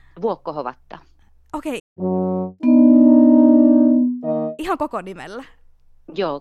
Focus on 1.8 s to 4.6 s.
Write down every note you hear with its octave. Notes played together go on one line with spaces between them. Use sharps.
F#2 F#3
B3 D4 D#4
D#3 A#3 D#5